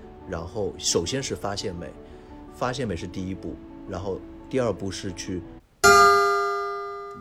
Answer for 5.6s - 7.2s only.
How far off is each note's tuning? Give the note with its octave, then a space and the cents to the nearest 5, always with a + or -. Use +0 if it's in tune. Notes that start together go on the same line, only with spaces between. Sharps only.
G4 +45 F5 +0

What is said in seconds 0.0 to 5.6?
然后首先是发现美，发现美是第一步，然后第二步是去